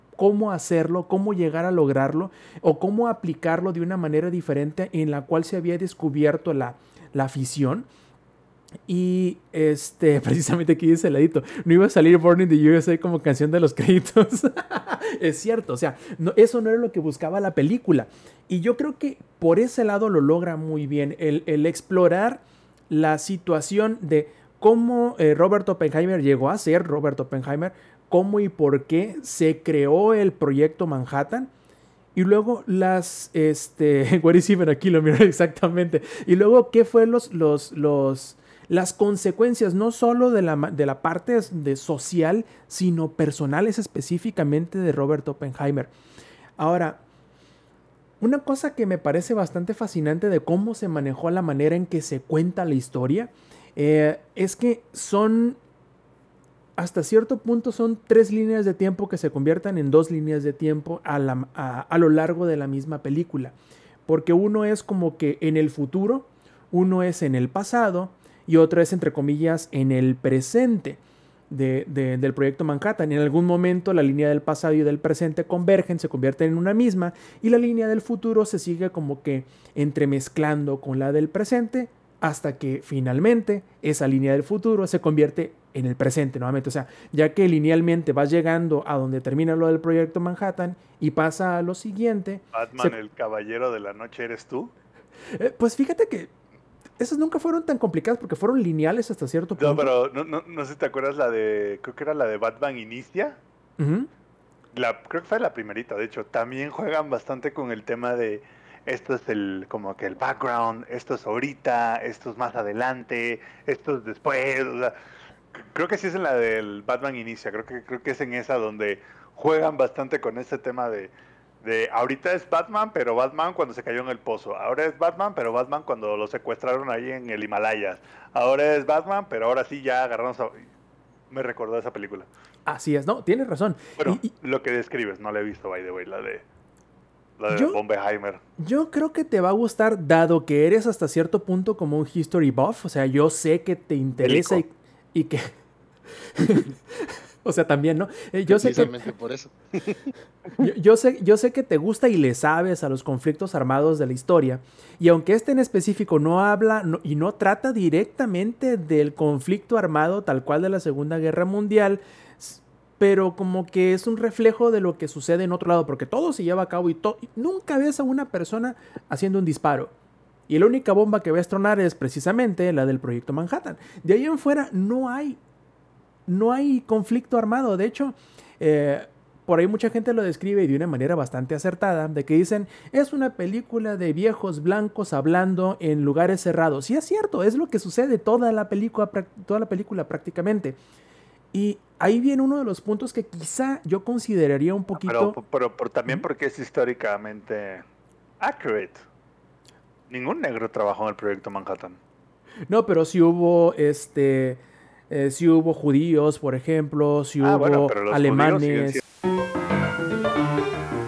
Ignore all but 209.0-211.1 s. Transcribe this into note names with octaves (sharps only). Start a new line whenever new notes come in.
F#3
C5
F2
G1
F6
E3
A3
D5
D3
G4
D#2
A#2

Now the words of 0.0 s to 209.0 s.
cómo hacerlo, cómo llegar a lograrlo o cómo aplicarlo de una manera diferente en la cual se había descubierto la, la fisión. Y este, precisamente aquí dice el ladito, no iba a salir Born in the USA como canción de los créditos. es cierto, o sea, eso no era lo que buscaba la película. Y yo creo que por ese lado lo logra muy bien, el explorar la situación de cómo eh, Robert Oppenheimer llegó a ser Robert Oppenheimer, cómo y por qué se creó el proyecto Manhattan Y luego las, este, is even a kilometer exactamente. Y luego, ¿qué fue los, los, los, las consecuencias no solo de la, de la parte de social, sino personales específicamente de Robert Oppenheimer? Ahora, una cosa que me parece bastante fascinante de cómo se manejó la manera en que se cuenta la historia eh, es que son hasta cierto punto son tres líneas de tiempo que se conviertan en dos líneas de tiempo a, a, lo largo de la misma película. Porque uno es como que en el futuro, uno es en el pasado y otro es entre comillas en el presente. del proyecto Manhattan. En algún momento la línea del pasado y del presente convergen, se convierten en una misma y la línea del futuro se sigue como que entremezclando con la del presente hasta que finalmente esa línea del futuro se convierte en el presente nuevamente. O sea, ya que linealmente vas llegando a donde termina lo del proyecto Manhattan y pasa a lo siguiente. Batman, el caballero de la noche, ¿eres tú? Eh, pues fíjate que esas nunca fueron tan complicadas porque fueron lineales hasta cierto punto. No, pero no, no, sé si te acuerdas la de, creo que era la de Batman Inicia. la, creo que fue la primerita, de hecho. También juegan bastante con el tema de esto es el como que el background, esto es ahorita, esto es más adelante, esto es después, creo que sí es en la del Batman Inicia, creo que creo que es en esa donde juegan bastante con este tema de de ahorita es Batman, pero Batman cuando se cayó en el pozo. Ahora es Batman, pero Batman cuando lo secuestraron ahí en el Himalaya. Ahora es Batman, pero ahora sí ya agarramos a... Me recordó esa película. Así es, no, tienes razón. Bueno, lo que describes, no la he visto, by the way, la de la de yo, Yo creo que te va a gustar, dado que eres hasta cierto punto como un history buff. O sea, yo sé que te interesa y, que. o sea, también, ¿no? Eh, yo sé que, por eso. yo, sé, yo sé que te gusta y le sabes a los conflictos armados de la historia. Y aunque este en específico no habla y no trata directamente del conflicto armado tal cual de la Segunda Guerra Mundial, pero como que es un reflejo de lo que sucede en otro lado, porque todo se lleva a cabo y, nunca ves a una persona haciendo un disparo. Y la única bomba que ves tronar es precisamente la del proyecto Manhattan. De ahí en fuera no hay, no hay conflicto armado. De hecho, eh, por ahí mucha gente lo describe de una manera bastante acertada, de que dicen, es una película de viejos blancos hablando en lugares cerrados. Y es cierto, es lo que sucede toda la película, toda la película prácticamente. Y ahí viene uno de los puntos que quizá yo consideraría un poquito... Pero, pero, también porque es históricamente accurate. Ningún negro trabajó en el proyecto Manhattan. No, pero sí hubo este... Eh, sí hubo judíos, por ejemplo, sí ah, hubo alemanes.